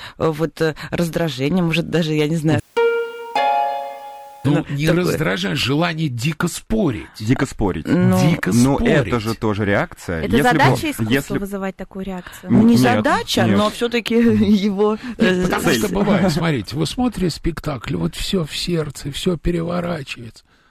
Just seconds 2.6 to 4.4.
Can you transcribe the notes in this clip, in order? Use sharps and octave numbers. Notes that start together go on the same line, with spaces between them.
A#4
C#5 D5 F5 G#5